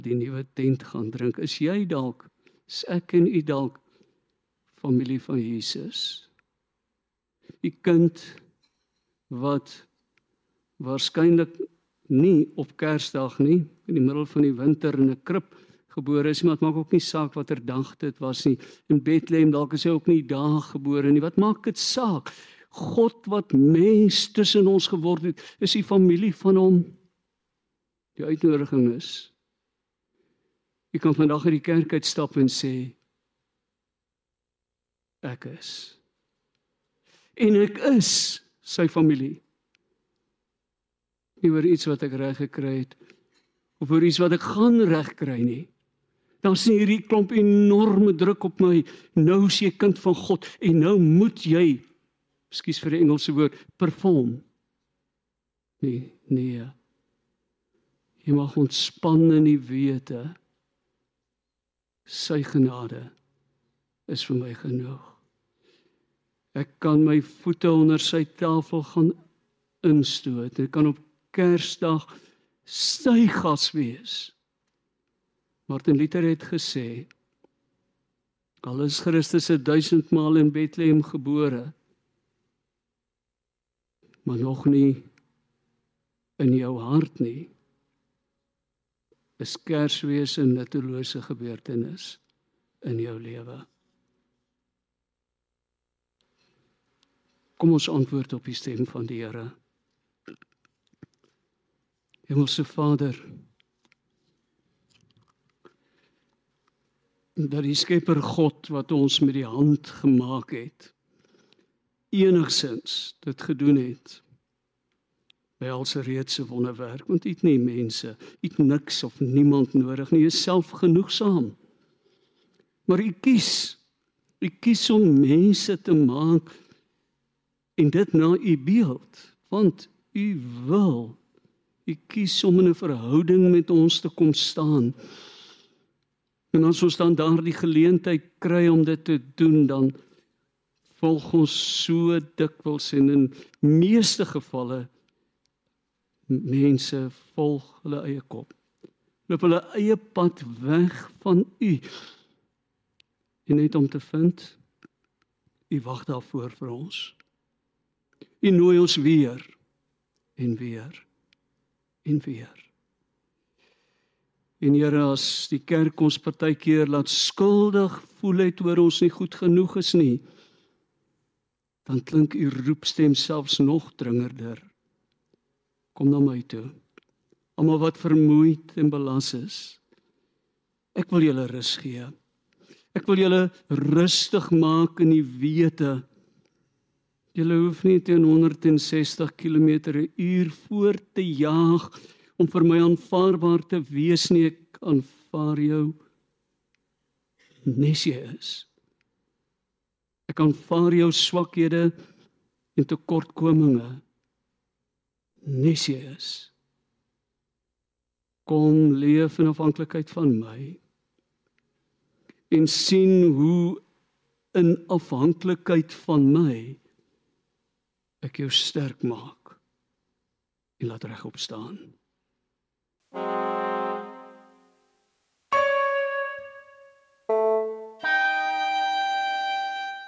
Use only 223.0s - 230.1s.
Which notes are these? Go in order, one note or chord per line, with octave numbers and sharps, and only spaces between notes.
F#3 G#3 C4
C#5 D5 C#6
A3
D#4 G5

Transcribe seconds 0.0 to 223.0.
die nuwe tent gaan drink. Is jy dalk is ek en u dalk familie van Jesus? U kind wat waarskynlik nie op Kersdag nie in die middel van die winter in 'n krib gebore is, maar dit maak ook nie saak watter dag dit was nie. In Bethlehem dalk is hy ook nie daar gebore nie. Wat maak dit saak? God wat mens tussen ons geword het, is die familie van hom. Die uitnodiging is Jy kan vandag uit die kerk uitstap en sê ek is. En ek is sy familie. Nie oor iets wat ek reg gekry het of oor iets wat ek gaan reg kry nie. Dan sien hierdie klomp enorme druk op my. Nou is jy kind van God en nou moet jy Ekskuus vir die Engelse woord perform. Nee, nee. Jy mag ontspan in die wete sy genade is vir my genoeg. Ek kan my voete onder sy tafel gaan instoot. Ek kan op Kersdag sy gas wees. Martin Luther het gesê al is Christus 1000 maal in Bethlehem gebore maar nog nie in jou hart nie is Kersfees 'n nuttelose gebeurtenis in jou lewe. Kom ons antwoord op die stem van die Here. Hemelse Vader, dat die Skepper God wat ons met die hand gemaak het, enigsins dit gedoen het alse reeds 'n wonderwerk want dit nie mense, dit niks of niemand nodig nie, jouself genoegsaam. Maar u kies, u kies om mense te maak en dit na u beeld, want u wil u kies om in 'n verhouding met ons te kom staan. En as ons dan daardie geleentheid kry om dit te doen, dan volg ons so dikwels en in meeste gevalle mense volg hulle eie kop. Loop hulle eie pad weg van u. En net om te vind u wag daarvoor vir ons. U nooi ons weer en weer en weer. En Here as die kerk ons partykeer laat skuldig voel het oor ons nie goed genoeg is nie, dan klink u roepstem selfs nog dringerder kom na my toe. Almal wat vermoeid en belas is. Ek wil julle rus gee. Ek wil julle rustig maak in die wete. Julle hoef nie teen 160 km/h voort te jaag om vir my aanvaarbaar te wees nie. Ek aanvaar jou nes jy is. Ek aanvaar jou swakhede en tekortkominge Nisius kom leef in afhanklikheid van my en sien hoe in afhanklikheid van my ek jou sterk maak en laat regop staan.